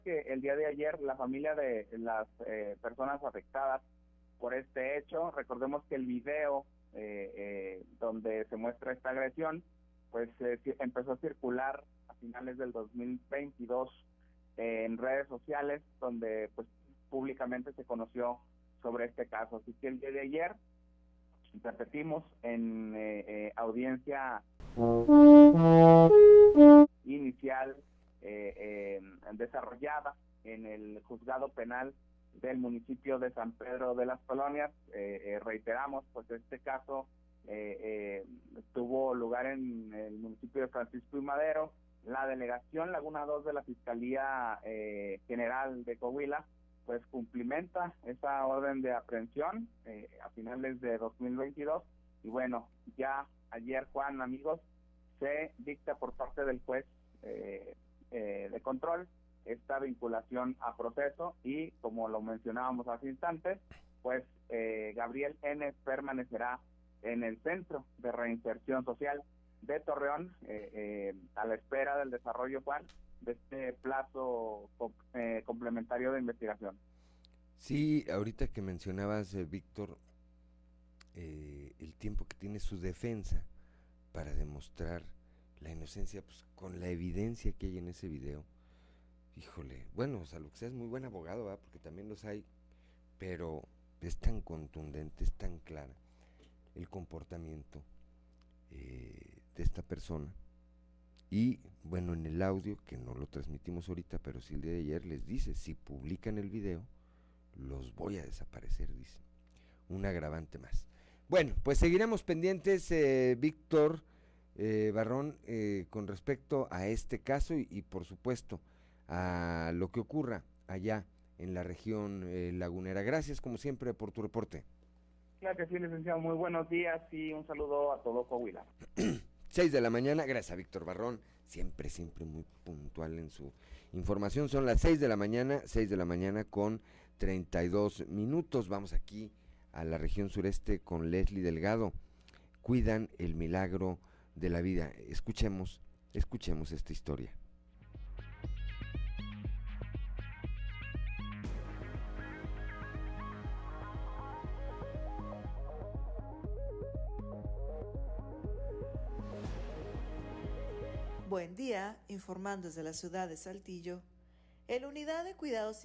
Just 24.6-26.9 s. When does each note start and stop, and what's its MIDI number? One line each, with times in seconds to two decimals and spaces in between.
24.77 25.00 46
25.08 25.47 62
25.54 26.08 52
26.09 26.47 68
26.54 26.82 62